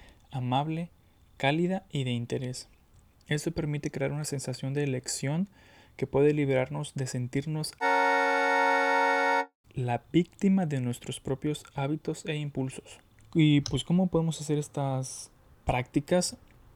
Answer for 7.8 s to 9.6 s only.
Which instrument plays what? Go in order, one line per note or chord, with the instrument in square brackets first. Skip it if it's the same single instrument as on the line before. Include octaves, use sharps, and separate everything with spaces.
[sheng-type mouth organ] C#4 A#4 F#5 A5 A#5